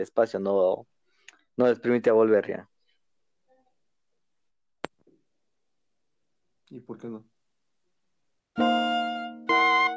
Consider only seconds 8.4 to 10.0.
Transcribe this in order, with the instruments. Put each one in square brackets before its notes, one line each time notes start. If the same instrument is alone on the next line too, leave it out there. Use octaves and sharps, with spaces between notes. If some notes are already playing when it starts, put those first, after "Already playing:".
[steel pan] A#3 D#4 C5 [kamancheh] F5
[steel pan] E4 A#4 [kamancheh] F#5 [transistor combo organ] C6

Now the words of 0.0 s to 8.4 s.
espacio no, no les permitía volver ya. ¿Y por qué no?